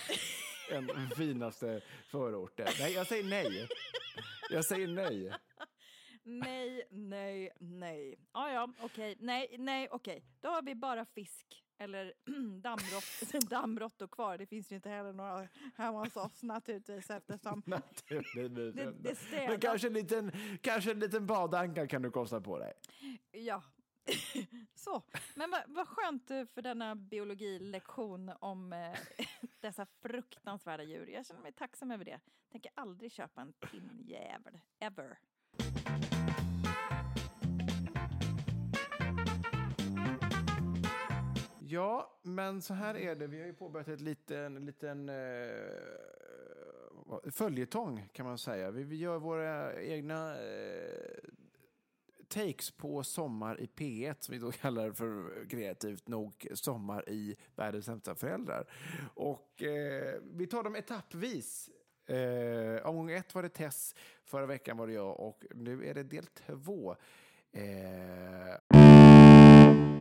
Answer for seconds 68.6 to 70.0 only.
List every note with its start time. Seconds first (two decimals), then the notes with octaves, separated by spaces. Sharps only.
68.73 D2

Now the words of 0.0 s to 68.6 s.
en finaste förorter. Nej, jag säger nej. Jag säger nej. Nej, nej, nej. Ja, ja, okej. Nej, nej, okej. Då har vi bara fisk eller dammrått, dammråttor kvar. Det finns ju inte heller några hemma hos oss naturligtvis eftersom Naturligtvis Det- det. Men kanske en liten, kanske en liten badanka kan du kosta på dig. Ja. Så, men vad, vad skönt eh, för denna biologilektion om eh, dessa fruktansvärda djur. Jag känner mig tacksam över det. Tänker aldrig köpa en pinnjävel, ever. Ja, men så här är det. Vi har ju påbörjat ett liten, liten eh, följetong kan man säga. Vi, vi gör våra egna eh, takes på Sommar i P1 som vi då kallar för kreativt nog Sommar i Världens sämsta föräldrar. Och eh, vi tar dem etappvis. Eh, omgång ett var det Tess, förra veckan var det jag och nu är det del två eh,